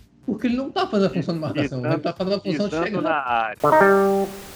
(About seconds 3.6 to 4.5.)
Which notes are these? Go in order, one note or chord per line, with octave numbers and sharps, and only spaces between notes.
D3
D#4
G3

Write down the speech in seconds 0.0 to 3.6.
porque ele não tá fazendo a função de marcação, ele tá fazendo a função de chegar na área.